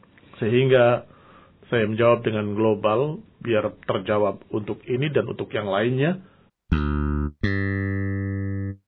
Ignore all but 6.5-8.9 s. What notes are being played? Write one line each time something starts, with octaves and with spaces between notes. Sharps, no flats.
D2
G2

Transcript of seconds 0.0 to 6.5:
Sehingga saya menjawab dengan global biar terjawab untuk ini dan untuk yang lainnya.